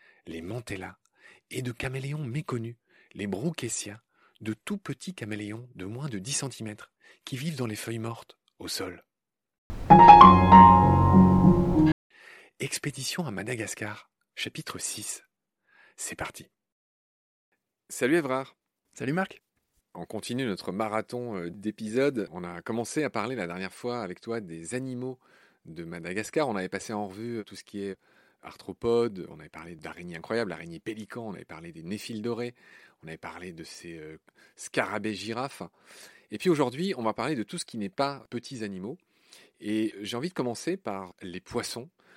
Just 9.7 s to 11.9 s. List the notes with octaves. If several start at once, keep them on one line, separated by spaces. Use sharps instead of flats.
F3 G#5
A#5
G#5
F#2 C6
F#2 A#5
F#1
F#2
F3
D#3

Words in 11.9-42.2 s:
Expédition à Madagascar, chapitre 6. C'est parti. Salut Evrard. Salut Marc. On continue notre marathon euh, d'épisodes. On a commencé à parler la dernière fois avec toi des animaux de Madagascar. On avait passé en revue tout ce qui est arthropodes, on avait parlé d'araignées incroyables, araignées pélicans, on avait parlé des néphiles dorés, on avait parlé de ces euh, scarabées girafes. Et puis aujourd'hui, on va parler de tout ce qui n'est pas petits animaux. Et j'ai envie de commencer par les poissons